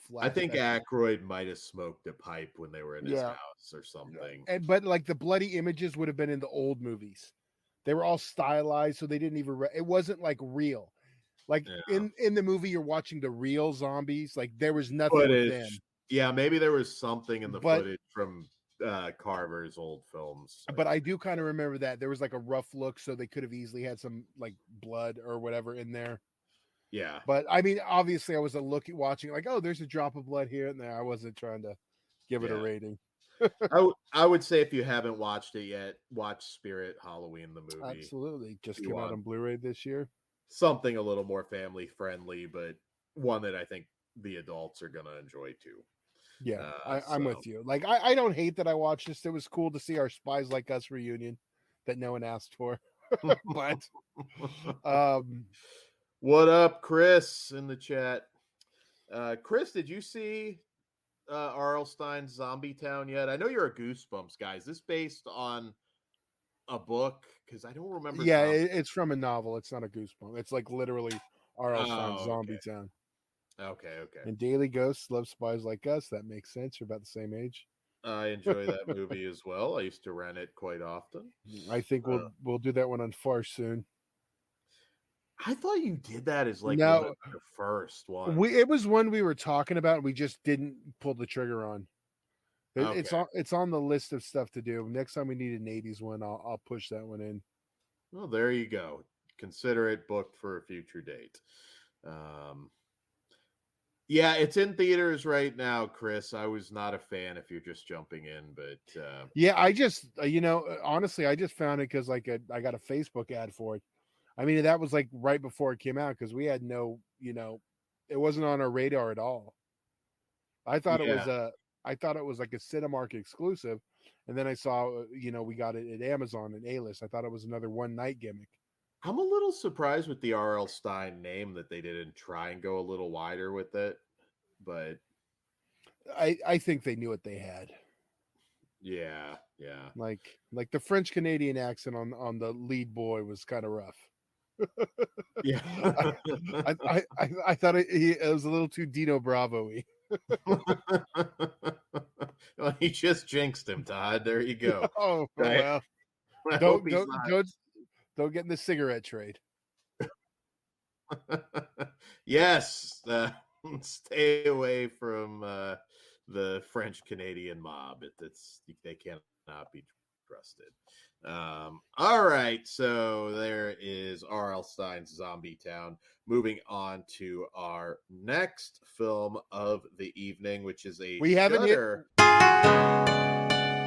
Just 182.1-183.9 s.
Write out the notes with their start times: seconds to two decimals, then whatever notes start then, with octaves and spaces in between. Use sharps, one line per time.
182.18 F4 G#4
182.40 F#4
182.63 C#3 G#3 B3
183.07 D5 F#5
183.50 D5 F#5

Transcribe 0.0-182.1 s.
I think Aykroyd might have smoked a pipe when they were in his yeah. house or something. And but like the bloody images would have been in the old movies. They were all stylized, so they didn't even. Re- it wasn't like real. Like yeah. in in the movie, you're watching the real zombies. Like there was nothing Footage. yeah, maybe there was something in the but, footage from uh, Carver's old films. But I do kind of remember that there was like a rough look, so they could have easily had some like blood or whatever in there. Yeah. But I mean, obviously, I was a looking, watching, like, oh, there's a drop of blood here and there. I wasn't trying to give it yeah. a rating. I, w- I would say if you haven't watched it yet, watch Spirit Halloween the movie. Absolutely, just came out on Blu-ray this year. Something a little more family friendly, but one that I think the adults are gonna enjoy too. Yeah, uh, I, am with you. Like, I, I don't hate that I watched this. It was cool to see our Spies Like Us reunion that no one asked for. but, um, what up, Chris, in the chat? Uh, Chris, did you see uh, R.L. Stine's Zombie Town yet? I know you're a Goosebumps guy. Is this based on a book? Because I don't remember. Yeah, it's from a novel. It's not a Goosebump. It's like literally R.L. Stine's oh, Zombie okay. Town. Okay, okay. And Daily Ghosts love spies like us. That makes sense. You're about the same age. I enjoy that movie as well. I used to rent it quite often. I think we'll uh, we'll do that one on Farce soon. I thought you did that as like no, the first one. We it was one we were talking about. We just didn't pull the trigger on. It, okay. It's on it's on the list of stuff to do. Next time we need an '80s one, I'll I'll push that one in. Well, there you go. Consider it booked for a future date. Um, yeah, it's in theaters right now, Chris. I was not a fan if you're just jumping in, but uh... yeah, I just uh, you know uh, honestly, I just found it because like a, I got a Facebook ad for it. I mean, that was like right before it came out because we had no, you know, it wasn't on our radar at all. I thought yeah. it was a, I thought it was like a Cinemark exclusive, and then I saw, uh, you know, we got it at Amazon and A List. I thought it was another one night gimmick. I'm a little surprised with the R.L. Stine name that they didn't try and go a little wider with it, but I I think they knew what they had. yeah, yeah. Like like the French Canadian accent on on the lead boy was kind of rough. Yeah. I I, I, I thought it, he, it was a little too Dino Bravo-y. well, he just jinxed him, Todd. There you go. Oh Right. well, I don't don't, don't don't get in the cigarette trade. yes, uh, stay away from uh, the French Canadian mob. It, it's they cannot be trusted. Um, all right, so there is R.L. Stine's Zombie Town. Moving on to our next film of the evening, which is a We haven't hit-